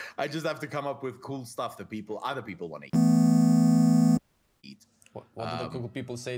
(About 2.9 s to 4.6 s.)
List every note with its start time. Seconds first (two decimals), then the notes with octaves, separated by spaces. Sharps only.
2.93 E3 A3 B3